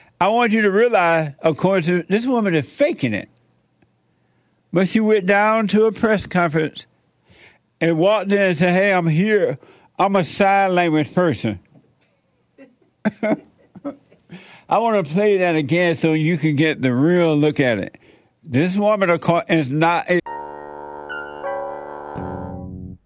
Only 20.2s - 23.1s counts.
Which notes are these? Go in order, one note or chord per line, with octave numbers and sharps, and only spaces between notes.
D2 A#5
F6 F#6
C#5 G5 B5
E1 F#2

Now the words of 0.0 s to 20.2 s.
I want you to realize, of course, this woman is faking it. But she went down to a press conference and walked in and said, Hey, I'm here. I'm a sign language person. I want to play that again so you can get the real look at it. This woman is not,